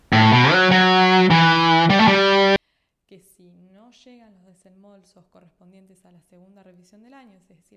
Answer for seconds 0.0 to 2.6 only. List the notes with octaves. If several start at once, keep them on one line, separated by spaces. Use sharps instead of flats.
A2
B2
F#3
F#3
E3
G3
A3
G3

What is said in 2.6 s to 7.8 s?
que si no llegan los desembolsos correspondientes a la segunda revisión del año, es decir,